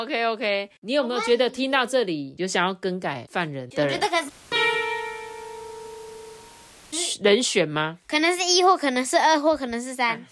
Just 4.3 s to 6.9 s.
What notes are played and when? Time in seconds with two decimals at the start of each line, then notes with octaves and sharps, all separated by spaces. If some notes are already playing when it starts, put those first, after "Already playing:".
4.52 A4 A#4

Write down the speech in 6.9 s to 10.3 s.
人选吗？可能是一或可能是二或可能是三。